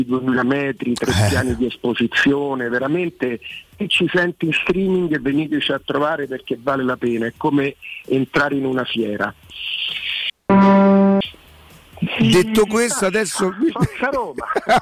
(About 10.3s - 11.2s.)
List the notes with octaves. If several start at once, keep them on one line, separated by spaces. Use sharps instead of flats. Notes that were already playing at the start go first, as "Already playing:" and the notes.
G3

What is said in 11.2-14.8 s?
Detto questo, adesso. Forza Roma!